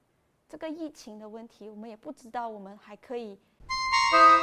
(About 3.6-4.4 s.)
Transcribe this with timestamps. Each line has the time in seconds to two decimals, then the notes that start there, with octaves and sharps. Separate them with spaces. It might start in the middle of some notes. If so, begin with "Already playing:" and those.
3.70 C6
3.92 A#5 C6 C#6
4.13 E4 C5 E5 D#6